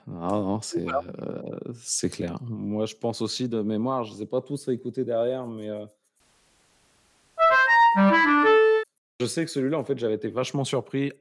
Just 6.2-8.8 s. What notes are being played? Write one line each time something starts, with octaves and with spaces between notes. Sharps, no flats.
E5
C5
A#5
G3
E4
D4
A4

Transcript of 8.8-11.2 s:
je sais que celui-là, en fait, j'avais été vachement surpris.